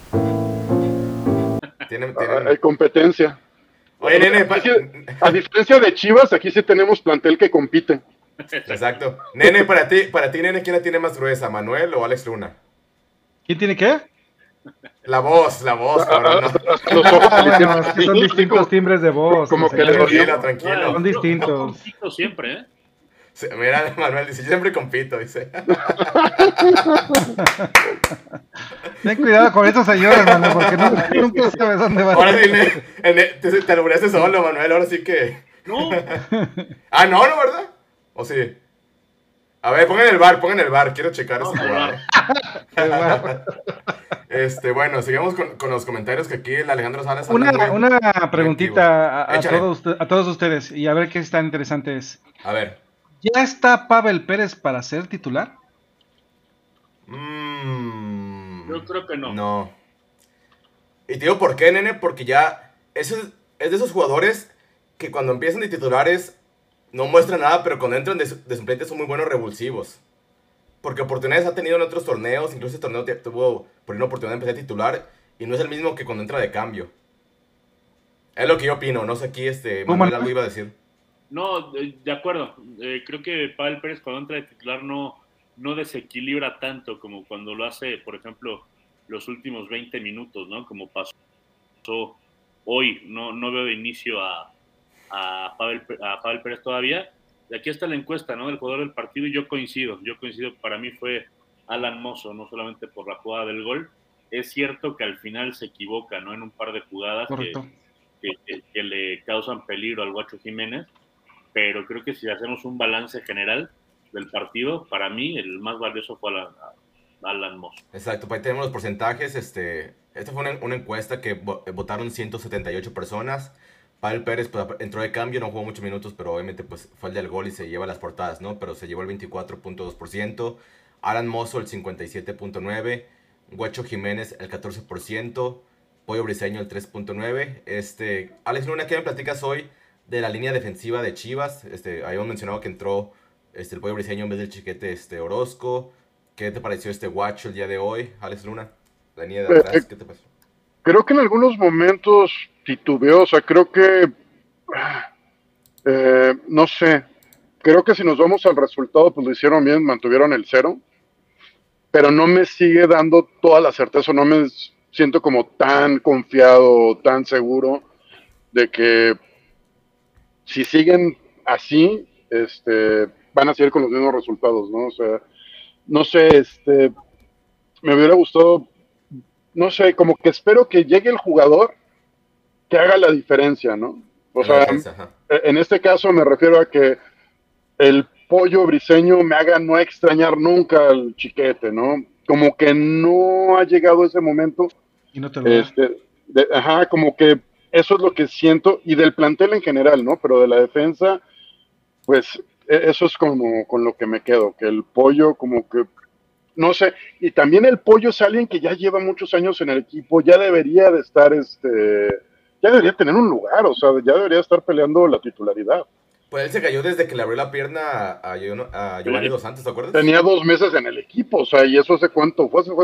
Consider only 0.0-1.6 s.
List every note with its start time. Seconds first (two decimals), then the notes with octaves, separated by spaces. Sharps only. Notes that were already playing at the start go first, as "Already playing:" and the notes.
0.13 A2 E3 A#3 C#4
0.69 A#2 F3 C#4
1.26 A2 E3 A#3 C#4 G4